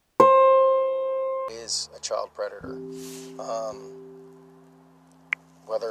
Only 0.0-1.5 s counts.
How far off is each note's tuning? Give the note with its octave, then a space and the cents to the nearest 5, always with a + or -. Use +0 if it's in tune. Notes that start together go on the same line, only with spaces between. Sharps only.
C5 +20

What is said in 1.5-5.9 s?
is a child predator. Um, whether